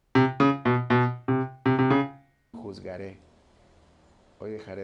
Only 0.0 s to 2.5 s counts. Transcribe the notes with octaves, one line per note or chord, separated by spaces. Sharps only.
C3
C#3
B2
B2
C3
C3
C3
C#3